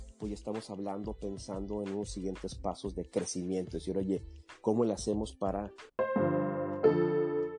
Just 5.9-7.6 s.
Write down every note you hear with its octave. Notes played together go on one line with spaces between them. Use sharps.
C5
G2 D3 F3
F2 D3 F3 A4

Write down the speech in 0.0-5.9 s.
pues ya estamos hablando, pensando en unos siguientes pasos de crecimiento, es decir, oye, ¿cómo le hacemos para